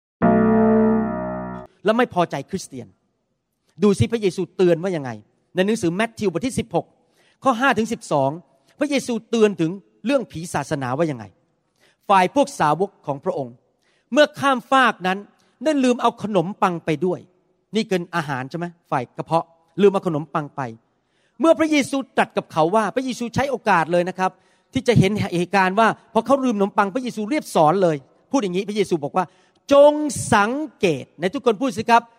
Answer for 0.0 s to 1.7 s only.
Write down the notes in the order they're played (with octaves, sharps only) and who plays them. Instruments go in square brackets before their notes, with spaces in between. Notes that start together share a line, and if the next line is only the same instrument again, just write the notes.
[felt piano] B1 [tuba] A3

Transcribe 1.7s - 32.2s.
และไม่พอใจคริสเตียนดูซิพระเยซูเตือนว่ายังไงในหนังสือแมทธิวบทที่ 16 ข้อ5ถึง 12 พระเยซูเตือนถึง เรื่องผีศาสนาว่ายังไงฝ่ายพวกสาวกของพระองค์เมื่อข้ามฟากนั้นได้ลืมเอาขนมปังไปด้วยนี่เกินอาหารใช่ไหมฝ่ายกระเพาะลืมเอาขนมปังไปเมื่อพระเยซูตรัสกับเขาว่าพระเยซูใช้โอกาสเลยนะครับที่จะเห็นเหตุการณ์ว่าพอเขาลืมขนมปังพระเยซูเรียบสอนเลยพูดอย่างนี้พระเยซูบอกว่าจงสังเกตในทุกคนพูดสิครับ